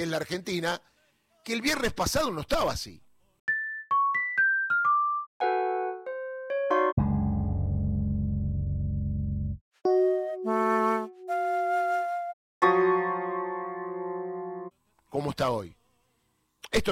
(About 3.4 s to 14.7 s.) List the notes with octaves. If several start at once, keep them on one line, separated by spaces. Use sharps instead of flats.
A6
C#6
B6
G6
F6
D6
F#4 A4 B4 F#5 G#5
C5
C#5
D#4 F#4 D5 F5 C6 C#6
F#1 C#2 D3 G#3
F#4 D#5
A3
F5
F3 F#3 C#6 D#6